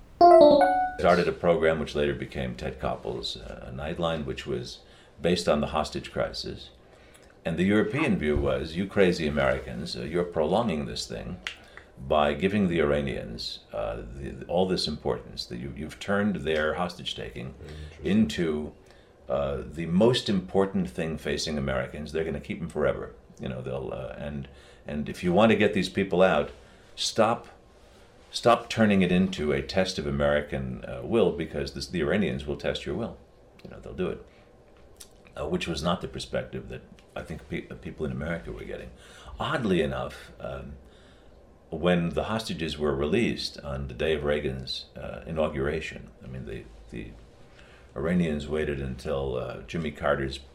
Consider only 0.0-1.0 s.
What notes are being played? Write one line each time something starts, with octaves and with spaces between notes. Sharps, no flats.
F4
E5
D4
C#4
F#5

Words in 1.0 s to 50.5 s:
started a program which later became Ted Koppel's uh, Nightline, which was based on the hostage crisis. And the European view was, you crazy Americans, uh, you're prolonging this thing by giving the Iranians uh, the, all this importance. That you, have turned their hostage taking into uh, the most important thing facing Americans. They're going to keep them forever. You know, they'll uh, and and if you want to get these people out, stop stop turning it into a test of American uh, will because this, the Iranians will test your will. You know, they'll do it. Uh, which was not the perspective that I think pe- people in America were getting. Oddly enough, um, when the hostages were released on the day of Reagan's uh, inauguration, I mean, the, the Iranians waited until uh, Jimmy Carter's